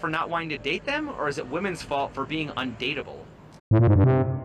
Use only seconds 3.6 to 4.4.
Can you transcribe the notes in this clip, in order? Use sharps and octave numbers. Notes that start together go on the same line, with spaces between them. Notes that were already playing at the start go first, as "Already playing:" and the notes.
A2
A#2
G#2
G2
C3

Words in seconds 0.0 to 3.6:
for not wanting to date them, or is it women's fault for being undateable?